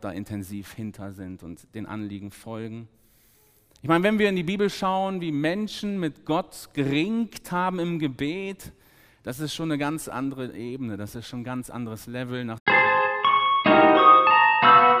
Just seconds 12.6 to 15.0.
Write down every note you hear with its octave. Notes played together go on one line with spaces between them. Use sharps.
G#4 C5 A5
C#6
D#4 E4 F#4 G4 A#4
C5 C#6 D#6
A5 A#5
B3 F#4 F5 E6 G6